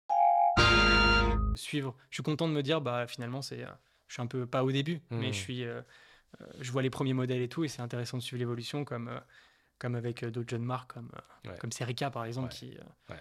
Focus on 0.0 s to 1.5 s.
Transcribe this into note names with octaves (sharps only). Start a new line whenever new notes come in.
F5 G5 G#5
G#1 D2 A2 F4 A#4 D#6 F6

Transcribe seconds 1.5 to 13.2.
suivre. Je suis content de me dire, bah finalement c'est, euh, je suis un peu pas au début, mais mmh. je suis, je vois les premiers modèles et tout, et c'est intéressant de suivre l'évolution comme, comme avec d'autres jeunes marques comme, comme Serica par exemple qui